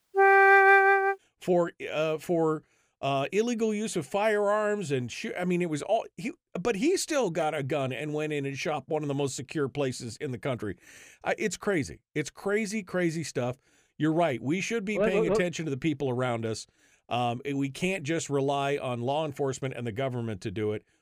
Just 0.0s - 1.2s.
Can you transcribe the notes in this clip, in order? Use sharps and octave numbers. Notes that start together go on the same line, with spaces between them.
G4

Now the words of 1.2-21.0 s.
for, uh, for, uh, illegal use of firearms and shoot. I mean, it was all he, but he still got a gun and went in and shot one of the most secure places in the country. Uh, it's crazy. It's crazy, crazy stuff. You're right. We should be paying attention to the people around us. Um, we can't just rely on law enforcement and the government to do it.